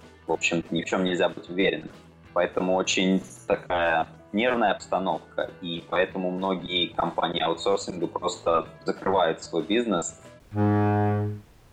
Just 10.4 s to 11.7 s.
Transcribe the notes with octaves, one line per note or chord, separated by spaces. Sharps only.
G#2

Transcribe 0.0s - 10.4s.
в общем ни в чем нельзя быть уверенным. Поэтому очень такая нервная обстановка, и поэтому многие компании аутсорсинга просто закрывают свой бизнес